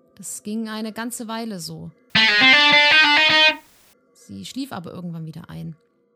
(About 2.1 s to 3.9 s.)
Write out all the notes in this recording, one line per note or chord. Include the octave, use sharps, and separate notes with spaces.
A3
G#3
C4
D4
D4
D#4
D4
D#4
D#4